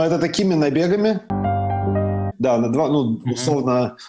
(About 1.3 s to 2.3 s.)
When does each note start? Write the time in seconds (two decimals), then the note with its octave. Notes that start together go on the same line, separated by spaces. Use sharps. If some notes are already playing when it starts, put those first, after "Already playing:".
Already playing: G1 G2 G3 G5
1.44 G1 F5
1.70 G5
1.83 G2 G3
1.95 D#5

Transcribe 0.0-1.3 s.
это такими набегами,